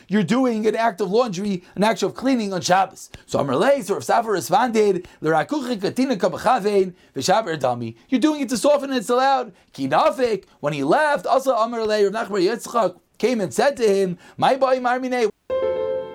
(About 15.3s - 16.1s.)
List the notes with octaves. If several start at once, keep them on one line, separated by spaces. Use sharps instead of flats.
C5
A4
C5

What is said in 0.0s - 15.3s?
you're doing an act of laundry, an act of cleaning on Shabbos. So Amrlei, so if Safar responded. You're doing it to soften and it's allowed. Kinafik, when he left, also Amrlei, Rav Nachbar Yitzchak, came and said to him, "My boy Marmine,